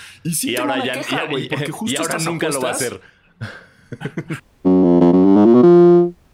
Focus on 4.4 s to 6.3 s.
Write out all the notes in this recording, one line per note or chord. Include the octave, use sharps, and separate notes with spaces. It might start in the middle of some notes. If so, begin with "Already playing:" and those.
F#2
F2
F2
F#2
G2
G#2
A#2
B2
F3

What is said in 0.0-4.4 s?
Y sí, y ahora ya, porque justo y ahora nunca lo va a hacer.